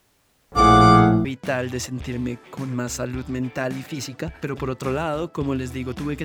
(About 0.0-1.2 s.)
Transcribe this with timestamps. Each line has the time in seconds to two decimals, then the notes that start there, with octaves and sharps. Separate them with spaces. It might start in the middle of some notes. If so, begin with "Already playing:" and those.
0.56 A#1 A2 G#4 F5 F#5 D6